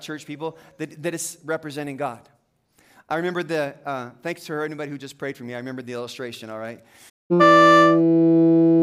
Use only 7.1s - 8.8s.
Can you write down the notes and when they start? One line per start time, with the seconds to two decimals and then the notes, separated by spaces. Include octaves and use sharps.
7.31 F3
7.40 E3 D5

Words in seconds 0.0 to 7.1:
church people, that, that it's representing God. I remember the, uh, thanks to her, anybody who just prayed for me, I remember the illustration, all right?